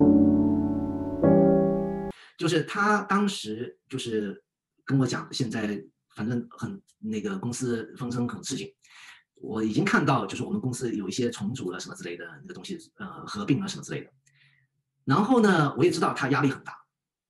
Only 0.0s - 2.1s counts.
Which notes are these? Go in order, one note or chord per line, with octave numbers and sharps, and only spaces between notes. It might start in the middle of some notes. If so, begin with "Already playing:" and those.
Already playing: F#2 D3 A3 C#4 E4
E3 G3 C#4 G4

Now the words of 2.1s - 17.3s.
就是他当时就是跟我讲，现在反正很那个公司风声很刺激，我已经看到，就是我们公司有一些重组了什么之类的那个东西，呃，合并了什么之类的。然后呢，我也知道他压力很大。